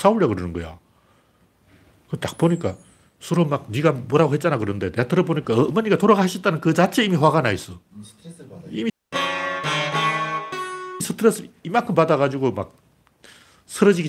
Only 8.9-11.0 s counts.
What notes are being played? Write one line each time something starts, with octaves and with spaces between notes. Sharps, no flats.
F#2 F3 C#5
D3 D#3 G#3
D#3 A3 G#4
F#4